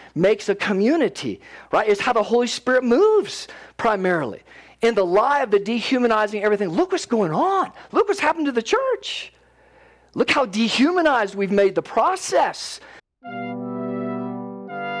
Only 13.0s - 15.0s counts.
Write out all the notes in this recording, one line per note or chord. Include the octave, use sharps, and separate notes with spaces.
B2 G3 B3 F5
E5
D3 G3 B3 F5